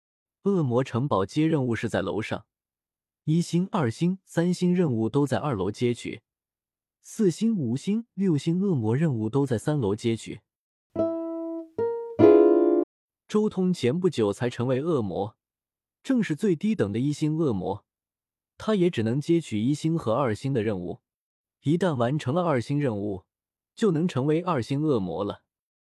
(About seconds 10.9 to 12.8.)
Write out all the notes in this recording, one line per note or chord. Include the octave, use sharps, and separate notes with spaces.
E4 E5
A#4
D4 E4 F4 G4 G#4 B4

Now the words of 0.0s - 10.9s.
恶魔城堡接任务是在楼上，一星、二星、三星任务都在二楼接取，四星、五星、六星恶魔任务都在三楼接取。